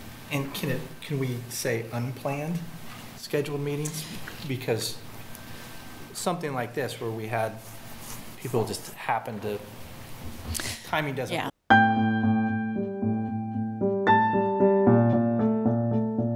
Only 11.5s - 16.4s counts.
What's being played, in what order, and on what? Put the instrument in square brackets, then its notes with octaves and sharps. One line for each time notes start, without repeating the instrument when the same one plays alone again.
[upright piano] A2 G5 G6
A2
A2
A2
G3
A2
A2
A2
G3
A2 A5 A6
G3
G3
A#2
A#2
A3
A#2
A3
A#2